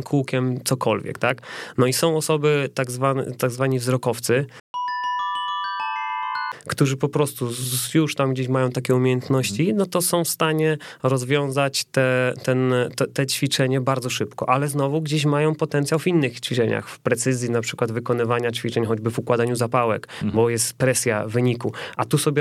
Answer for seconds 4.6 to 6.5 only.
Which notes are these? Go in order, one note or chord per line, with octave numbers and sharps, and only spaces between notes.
B5
A6
B5
D6
F#7
D6
G6
A5
C7
B5
C6
F#6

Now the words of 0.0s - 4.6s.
kółkiem, cokolwiek, tak? No i są osoby, tak, zwane, tak zwani wzrokowcy,